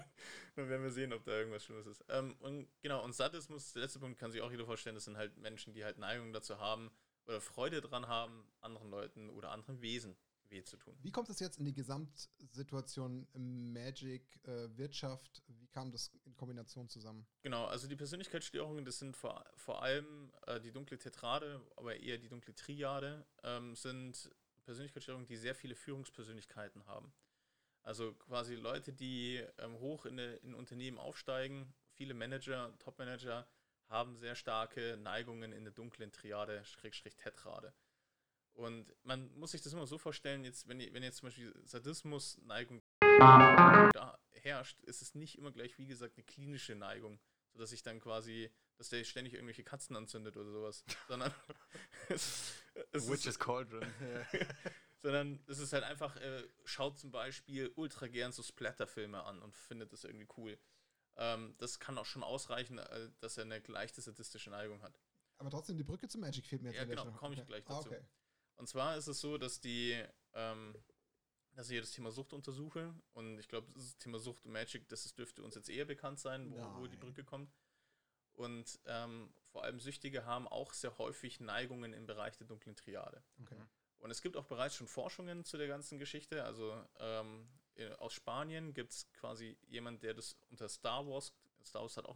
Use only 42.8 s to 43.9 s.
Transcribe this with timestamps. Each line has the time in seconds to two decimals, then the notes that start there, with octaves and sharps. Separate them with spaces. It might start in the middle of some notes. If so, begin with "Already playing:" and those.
43.02 G#4
43.21 C3
43.40 C#5
43.58 F3
43.74 G#3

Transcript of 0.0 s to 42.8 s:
dann werden wir sehen, ob da irgendwas Schlimmes ist. Ähm, und genau, und Sadismus, der letzte Punkt kann sich auch jeder vorstellen, das sind halt Menschen, die halt Neigung dazu haben oder Freude dran haben, anderen Leuten oder anderen Wesen weh zu tun. Wie kommt es jetzt in die Gesamtsituation Magic, äh, Wirtschaft? Wie kam das in Kombination zusammen? Genau, also die Persönlichkeitsstörungen, das sind vor, vor allem äh, die dunkle Tetrade, aber eher die dunkle Triade, ähm, sind Persönlichkeitsstörungen, die sehr viele Führungspersönlichkeiten haben. Also quasi Leute, die ähm, hoch in, in Unternehmen aufsteigen, viele Manager, Top-Manager haben sehr starke Neigungen in der dunklen Triade, Schrägstrich Tetrade. Und man muss sich das immer so vorstellen, jetzt, wenn, wenn jetzt zum Beispiel Sadismus-Neigung